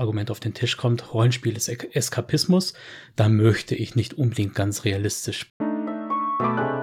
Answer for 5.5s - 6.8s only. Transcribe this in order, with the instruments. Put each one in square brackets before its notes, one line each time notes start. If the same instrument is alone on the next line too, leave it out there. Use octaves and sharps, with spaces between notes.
[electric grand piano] A3 D4 D#4
[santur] E5
C#6
[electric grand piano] B2 A3 D6 [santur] E5 A5 B5
[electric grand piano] C3 G4 F#6 [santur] G#3 A3 D4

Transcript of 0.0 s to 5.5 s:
Argument auf den Tisch kommt. Rollenspiel ist Eskapismus. Da möchte ich nicht unbedingt ganz realistisch